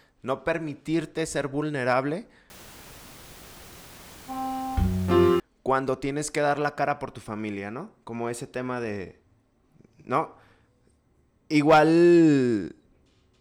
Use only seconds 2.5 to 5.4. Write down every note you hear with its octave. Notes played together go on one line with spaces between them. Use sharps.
C4
F#2
F3 C4 F4 G4